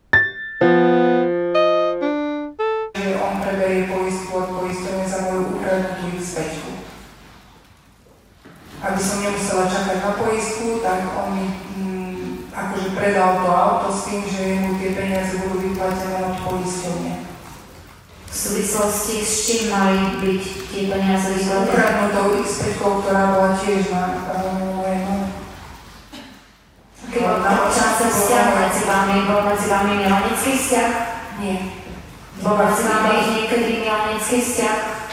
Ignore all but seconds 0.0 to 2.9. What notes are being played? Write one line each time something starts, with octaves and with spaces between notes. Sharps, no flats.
A6
F3 B3
D#5
D4
A4